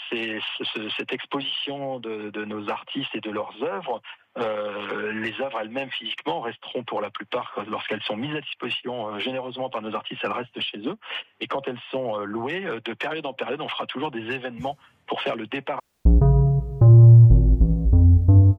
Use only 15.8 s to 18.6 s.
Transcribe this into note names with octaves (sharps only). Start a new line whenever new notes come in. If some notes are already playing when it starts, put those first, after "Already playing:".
A#1
C#3
A#2
G#1
A1
F2
G2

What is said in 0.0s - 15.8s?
ces, cette exposition de, de, nos artistes et de leurs œuvres, euh, les œuvres elles-mêmes physiquement resteront pour la plupart, lorsqu'elles sont mises à disposition euh, généreusement par nos artistes, elles restent chez eux. Et quand elles sont euh, louées, de période en période, on fera toujours des événements pour faire le départ